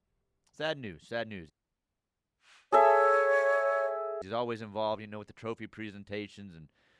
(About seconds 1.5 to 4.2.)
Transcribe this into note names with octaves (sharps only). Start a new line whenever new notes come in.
G#4 A4 C#5 E5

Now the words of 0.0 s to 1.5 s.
sad news. Sad news.